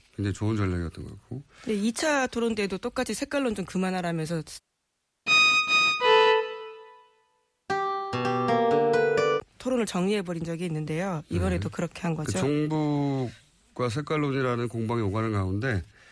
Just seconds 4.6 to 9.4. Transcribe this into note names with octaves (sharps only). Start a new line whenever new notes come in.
D#6
D#6
A4 B4
G4
B2
G4
A#3
D3
B4
D5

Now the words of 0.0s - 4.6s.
굉장히 좋은 전략이었던 것 같고. 네, 2차 토론 때도 똑같이 색깔론 좀 그만하라면서